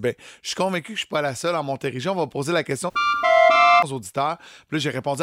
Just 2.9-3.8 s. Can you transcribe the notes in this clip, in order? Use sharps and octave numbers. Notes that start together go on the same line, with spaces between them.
D6 F6
E5 F5 C6
F5 C6 D6 E6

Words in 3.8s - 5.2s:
aux auditeurs. Puis là j'ai répondu